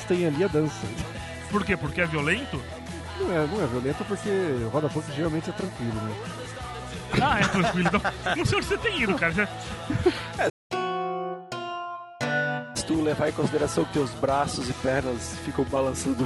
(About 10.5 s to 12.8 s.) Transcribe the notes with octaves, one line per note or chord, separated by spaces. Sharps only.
F3 F#4
F4
D3 B3 D4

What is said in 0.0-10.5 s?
tem ali é dança. Por quê? Porque é violento? Não é, não é violento porque roda punk geralmente é tranquilo, né? Ah, é tranquilo. Então, não sei onde você tem ido, cara. Já- É,